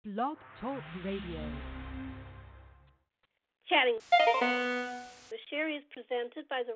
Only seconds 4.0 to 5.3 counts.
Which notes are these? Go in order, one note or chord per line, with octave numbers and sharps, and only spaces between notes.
F5
D#5
A#4
C5
B3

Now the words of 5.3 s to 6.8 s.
with Sherri is presented by the